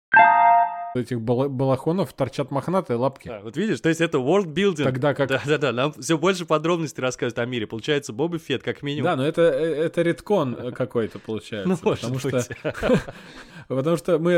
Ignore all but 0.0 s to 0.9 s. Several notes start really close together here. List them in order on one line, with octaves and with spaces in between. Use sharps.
G6 A5 F5 A#5 D#6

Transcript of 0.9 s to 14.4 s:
этих бала- балахонов торчат мохнатые лапки. Да, вот видишь, то есть это world building. Тогда как... Да, да, да, нам все больше подробностей рассказывают о мире. Получается, Боба Фет, как минимум. Да, но это, э, это редкон э, какой-то получается. Ну, потому что Потому что мы